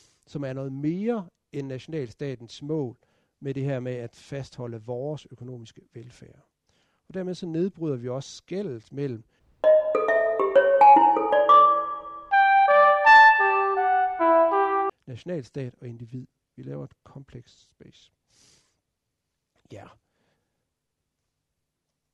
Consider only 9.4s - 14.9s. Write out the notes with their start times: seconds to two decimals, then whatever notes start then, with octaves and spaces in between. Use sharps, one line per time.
9.64 D#5
9.95 A4
10.08 E5
10.39 G4
10.56 C#5
10.81 G#5
10.96 E4
11.17 A4
11.32 D5
11.49 D6
12.32 G5
12.68 D5
13.05 A5
13.40 G4
13.77 F#5
14.20 E4
14.52 G4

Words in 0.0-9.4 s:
som er noget mere end nationalstatens mål, med det her med at fastholde vores økonomiske velfærd. Og dermed så nedbryder vi også skældet mellem